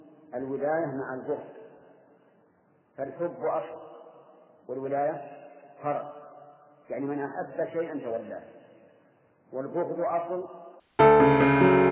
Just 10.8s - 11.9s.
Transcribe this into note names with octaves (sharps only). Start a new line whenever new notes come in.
D2 A4
C#3
C#3
F#3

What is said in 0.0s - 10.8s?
الولاية مع البغض. فالحب أصل والولاية فرع. يعني من أحب شيئا تولاه والبغض أصل